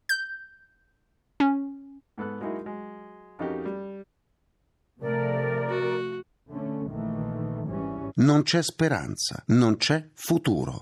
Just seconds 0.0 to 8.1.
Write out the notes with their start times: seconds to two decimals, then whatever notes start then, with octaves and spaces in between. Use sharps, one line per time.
0.09 G6
1.40 C#4
2.18 G#2 B3 A4 F#6
2.40 F#3 G#3 A#3 D#4 E4 F#4
2.64 F#3 G#3
3.39 F2 C#4 D#4 F#4 G4 A#4
3.65 G3
5.01 C3 F3 A3 A#4 D5
5.69 F#4
6.50 D3 A3 C#4
6.88 A#1 D#3 E3 A3
7.66 G#1 E3 G3 C#4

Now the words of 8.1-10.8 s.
non c'è speranza, non c'è futuro.